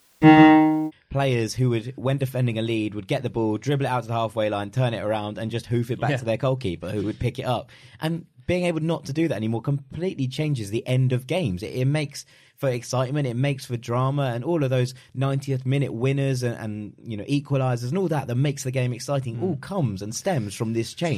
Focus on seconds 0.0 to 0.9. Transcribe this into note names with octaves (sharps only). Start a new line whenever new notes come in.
D#3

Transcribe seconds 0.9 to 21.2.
players who would, when defending a lead, would get the ball, dribble it out to the halfway line, turn it around and just hoof it back Yeah. to their goalkeeper who would pick it up. And being able not to do that anymore completely changes the end of games. It, it makes for excitement, it makes for drama, and all of those 90th minute winners and, and you know equalizers and all that that makes the game exciting mm. all comes and stems from this change.